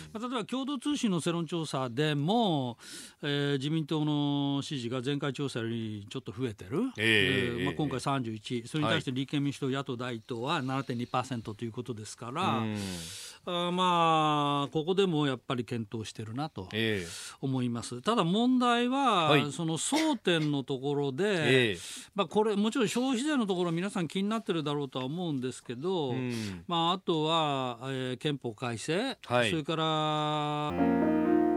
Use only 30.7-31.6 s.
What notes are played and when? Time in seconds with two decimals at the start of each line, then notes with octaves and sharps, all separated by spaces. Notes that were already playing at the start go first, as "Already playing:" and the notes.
Already playing: F2
30.78 A#3 C#4
31.02 D#4
31.25 D#4 F4